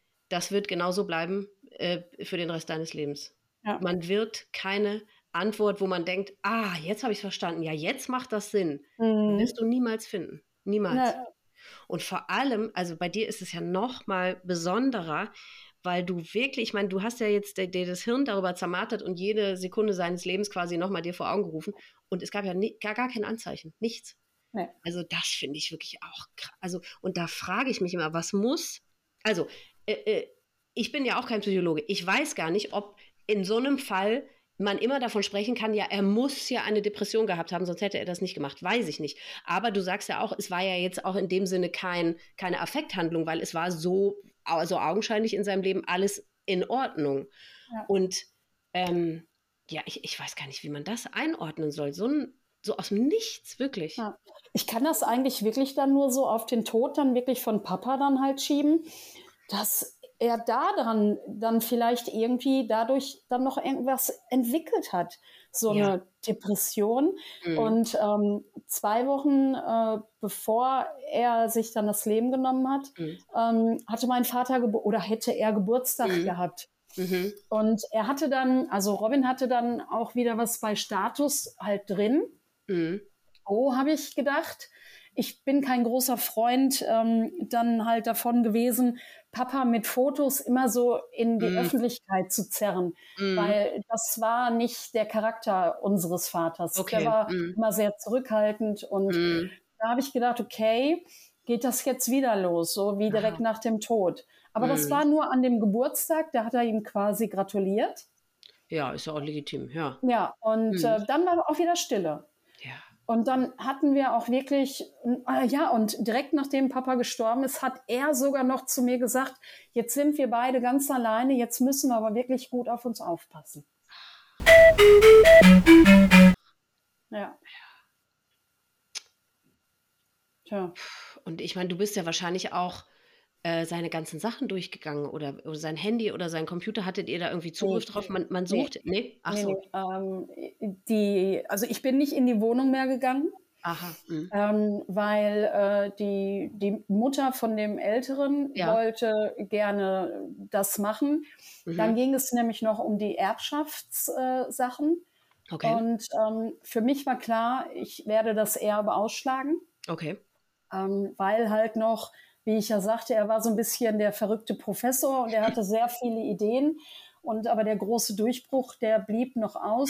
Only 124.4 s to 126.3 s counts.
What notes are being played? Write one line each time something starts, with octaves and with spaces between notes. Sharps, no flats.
E5
G#4
A4
E5
F#3
E4
G3
F#3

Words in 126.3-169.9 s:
Ja. Tja. Und ich meine, du bist ja wahrscheinlich auch äh, seine ganzen Sachen durchgegangen oder, oder, sein Handy oder sein Computer, hattet ihr da irgendwie Zugriff nee, drauf? Man, man sucht, nee, nee? Ach nee, so. Nee, ähm, die, also ich bin nicht in die Wohnung mehr gegangen. Aha. Mhm. Ähm, weil äh, die, die Mutter von dem Älteren ja. wollte gerne das machen. Mhm. Dann ging es nämlich noch um die Erbschaftssachen. Äh, okay. Und ähm, für mich war klar, ich werde das Erbe ausschlagen. Okay. Ähm, weil halt noch, wie ich ja sagte, er war so ein bisschen der verrückte Professor und er hatte sehr viele Ideen. Und aber der große Durchbruch, der blieb noch aus.